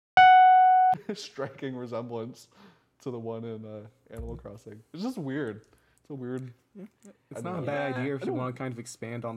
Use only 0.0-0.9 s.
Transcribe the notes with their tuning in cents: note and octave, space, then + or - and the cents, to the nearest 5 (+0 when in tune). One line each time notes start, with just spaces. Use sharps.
F#5 +5